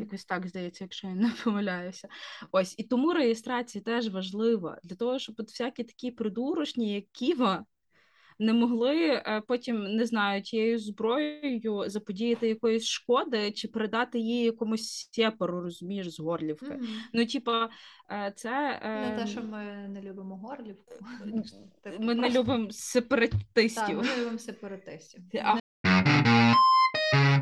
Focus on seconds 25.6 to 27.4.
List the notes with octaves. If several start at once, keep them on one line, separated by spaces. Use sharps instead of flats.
F#2
B2 D3
A#2
C6
D#5
C#3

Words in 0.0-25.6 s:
якось так здається, якщо я не помиляюся. Ось і тому реєстрація теж важлива для того, щоб от всякі такі придурочні, як Ківа, не могли е, потім не знаю, тією зброєю заподіяти якоїсь шкоди чи передати її якомусь сепару, розумієш, з горлівки. Mm-hmm. Ну, типа, е, це не те, ем, що ми не любимо горлівку. Ми не любимо сепаратистів. Так, Ми не любимо сепаратистів. А ми,